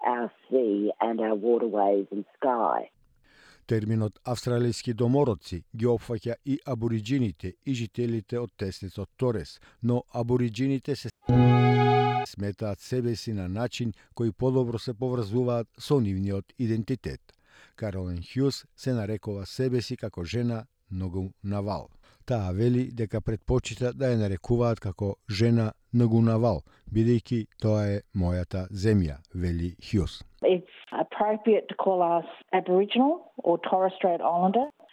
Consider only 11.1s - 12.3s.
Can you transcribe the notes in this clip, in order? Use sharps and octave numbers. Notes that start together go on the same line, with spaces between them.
B2 G#4 F#5